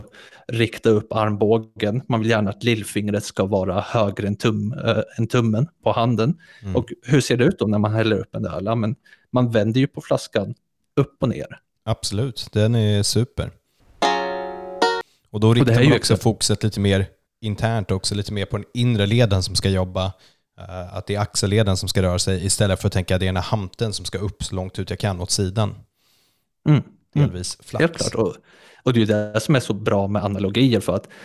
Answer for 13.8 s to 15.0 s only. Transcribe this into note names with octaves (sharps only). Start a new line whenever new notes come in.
F#3 C#4 F4 G#4
F#4 A#4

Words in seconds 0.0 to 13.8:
alltså rikta upp armbågen. Man vill gärna att lillfingret ska vara högre än, tum, äh, än tummen på handen. Mm. Och hur ser det ut då när man häller upp en öl? Ja, men man vänder ju på flaskan upp och ner. Absolut, den är super.